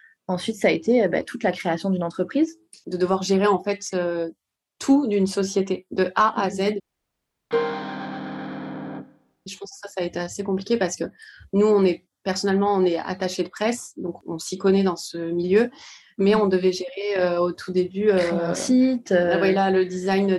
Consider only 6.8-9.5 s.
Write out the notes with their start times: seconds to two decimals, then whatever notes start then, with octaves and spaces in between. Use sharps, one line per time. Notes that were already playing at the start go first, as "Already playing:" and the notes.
7.52 G2 D#3 C4 A#4 C5 C#5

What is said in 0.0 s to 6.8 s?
Ensuite, ça a été bah, toute la création d'une entreprise. De devoir gérer en fait tout d'une société, de A à Z.